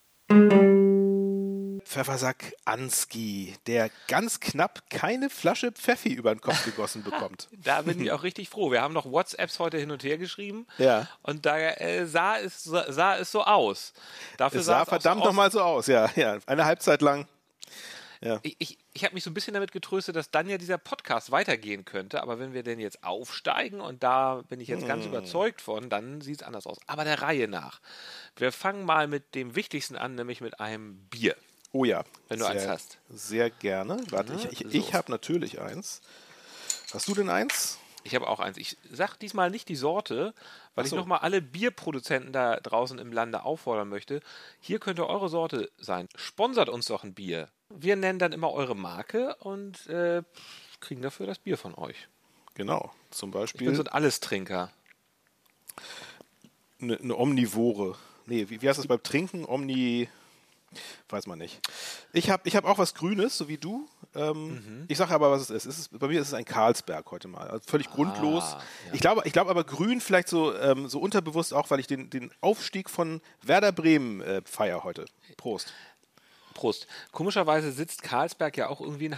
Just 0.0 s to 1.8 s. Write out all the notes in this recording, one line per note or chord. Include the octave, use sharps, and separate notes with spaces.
G#3
G3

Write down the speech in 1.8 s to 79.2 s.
Pfeffersack Anski, der ganz knapp keine Flasche Pfeffi über den Kopf gegossen bekommt. Da bin ich auch richtig froh. Wir haben noch WhatsApps heute hin und her geschrieben. Ja. Und da äh, sah, es, sah es so aus. Dafür es sah, sah es verdammt so nochmal so aus, ja, ja. Eine Halbzeit lang. Ja. Ich, ich, ich habe mich so ein bisschen damit getröstet, dass dann ja dieser Podcast weitergehen könnte. Aber wenn wir denn jetzt aufsteigen, und da bin ich jetzt ganz Hm. überzeugt von, dann sieht es anders aus. Aber der Reihe nach. Wir fangen mal mit dem Wichtigsten an, nämlich mit einem Bier. Oh ja. Wenn du sehr, eins hast. Sehr gerne. Warte, ich, ich, So. ich habe natürlich eins. Hast du denn eins? Ich habe auch eins. Ich sag diesmal nicht die Sorte, weil Ach ich so. nochmal alle Bierproduzenten da draußen im Lande auffordern möchte. Hier könnte eure Sorte sein. Sponsert uns doch ein Bier. Wir nennen dann immer eure Marke und äh, kriegen dafür das Bier von euch. Genau. Zum Ich bin Beispiel so ein Allestrinker. eine, eine Omnivore. Nee, wie, wie heißt das beim Trinken? Omni. Weiß man nicht. Ich habe ich hab auch was Grünes, so wie du. Ähm, Mhm. Ich sage aber, was es ist. es ist. Bei mir ist es ein Karlsberg heute mal. Also völlig grundlos. Ah, ja. Ich glaube ich glaube aber grün vielleicht so, ähm, so unterbewusst auch, weil ich den, den Aufstieg von Werder Bremen äh, feier heute. Prost. Prost. Komischerweise sitzt Karlsberg ja auch irgendwie in